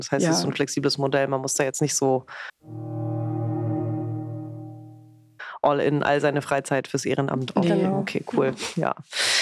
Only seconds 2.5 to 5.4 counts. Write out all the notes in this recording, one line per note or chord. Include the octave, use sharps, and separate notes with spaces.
A#2 D#3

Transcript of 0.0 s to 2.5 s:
Das heißt, ja. es ist so ein flexibles Modell. Man muss da jetzt nicht so